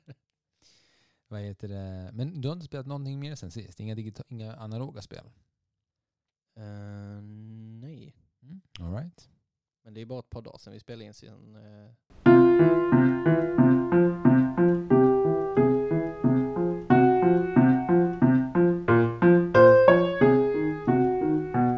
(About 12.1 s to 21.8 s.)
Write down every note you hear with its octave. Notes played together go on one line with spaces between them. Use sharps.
C3 F4
E3
C3
E3
C3
F3
C3
F3
C3 G4
E3
C3 G#4
E3
C3
F3
C3 F#4
F3
C3
F3
C3
F3
A#2
F3
A#2 C5
F3 C#5
C3 G#4
D#3
C3 F#4
D#3
B2